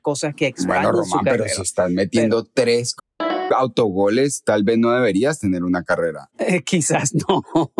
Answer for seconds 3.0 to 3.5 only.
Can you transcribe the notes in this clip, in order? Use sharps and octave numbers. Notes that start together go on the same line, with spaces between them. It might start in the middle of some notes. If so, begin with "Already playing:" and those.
E4
F#4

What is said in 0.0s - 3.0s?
cosas que expandan Bueno, su Román, pero carrera. si estás metiendo tres